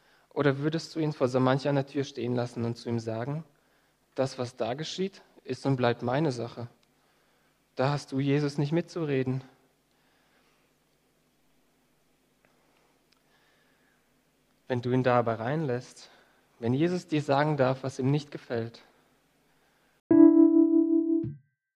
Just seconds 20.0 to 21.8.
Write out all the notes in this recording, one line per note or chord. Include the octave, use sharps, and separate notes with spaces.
D4 E4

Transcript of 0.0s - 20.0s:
Oder würdest du ihn vor so manch einer Tür stehen lassen und zu ihm sagen, das, was da geschieht, ist und bleibt meine Sache. Da hast du Jesus nicht mitzureden. Wenn du ihn da aber reinlässt, wenn Jesus dir sagen darf, was ihm nicht gefällt,